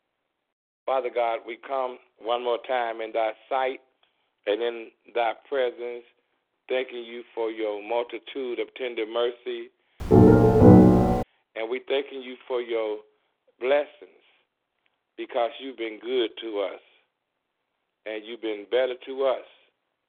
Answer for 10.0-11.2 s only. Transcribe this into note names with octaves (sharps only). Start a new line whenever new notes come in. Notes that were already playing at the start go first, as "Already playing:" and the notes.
B1 A#2 F#3 A4
A#4
A4
B1 A#2 F#3 B4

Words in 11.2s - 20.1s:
and we thanking you for your blessings because you've been good to us and you've been better to us